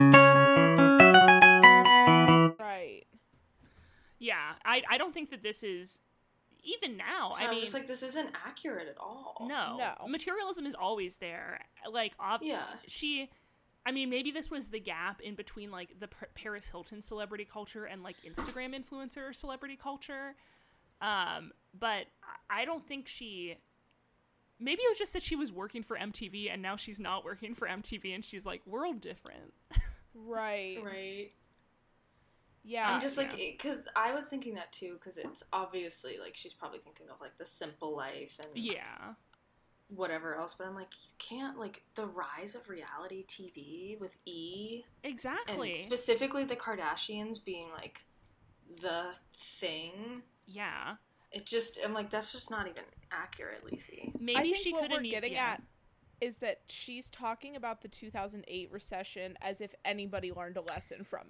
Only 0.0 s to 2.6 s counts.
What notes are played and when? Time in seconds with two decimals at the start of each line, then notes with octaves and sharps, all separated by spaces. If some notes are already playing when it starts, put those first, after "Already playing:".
Already playing: C#3
0.14 C#4 C#5
0.36 C#4
0.56 E3
0.78 C#4
1.00 F#3 E5
1.14 F#5
1.21 F#3
1.28 G#5
1.42 F#3 G#5
1.64 B3 B5
1.85 B3 B5
2.07 E3
2.28 E3